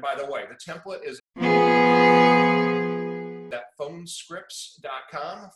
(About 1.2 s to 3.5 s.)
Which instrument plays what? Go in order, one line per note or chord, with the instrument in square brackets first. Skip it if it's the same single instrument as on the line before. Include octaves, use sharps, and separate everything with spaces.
[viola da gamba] F3 B3 G#4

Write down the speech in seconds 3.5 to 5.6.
at phonescripts.com,